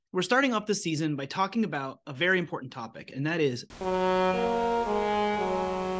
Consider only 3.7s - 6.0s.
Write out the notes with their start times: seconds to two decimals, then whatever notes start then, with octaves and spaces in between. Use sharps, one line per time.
3.81 F#3
4.34 A#3
4.86 G#3
5.39 F#3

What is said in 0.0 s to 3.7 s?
We're starting off this season by talking about a very important topic, and that is